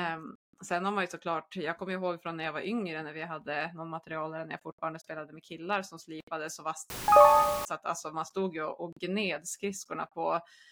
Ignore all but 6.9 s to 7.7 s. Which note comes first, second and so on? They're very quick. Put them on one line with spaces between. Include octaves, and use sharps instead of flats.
G#5 D#6 D5 C#6 A5